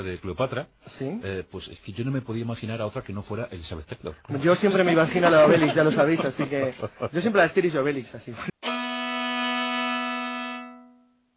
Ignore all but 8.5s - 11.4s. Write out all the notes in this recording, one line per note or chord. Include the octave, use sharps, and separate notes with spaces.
B3 E5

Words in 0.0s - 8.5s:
de Cleopatra, Sí. eh, pues es que yo no me podía imaginar a otra que no fuera Elizabeth Taylor. Yo siempre me imagino a la Obelix, ya lo sabéis, así que... Yo siempre la Asterix y Obelix, así.